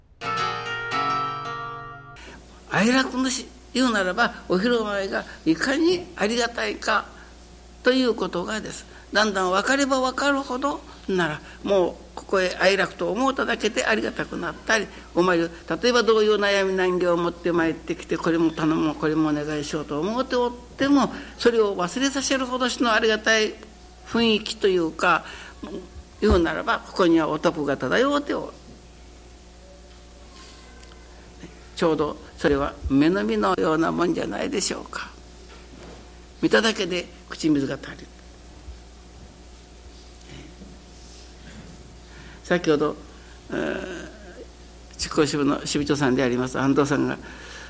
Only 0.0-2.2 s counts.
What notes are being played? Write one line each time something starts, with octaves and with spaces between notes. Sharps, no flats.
A#2 F3 G3 A4
F#4 G#4 D5 G5 G#5
A#4
C#3 F#3 A#3 E4 F#4 E5
G5
A#3